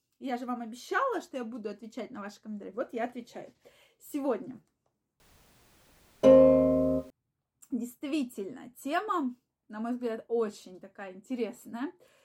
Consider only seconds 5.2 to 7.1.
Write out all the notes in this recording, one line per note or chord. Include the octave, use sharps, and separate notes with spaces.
D#2 C4 D#5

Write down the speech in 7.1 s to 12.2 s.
действительно тема, на мой взгляд, очень такая интересная.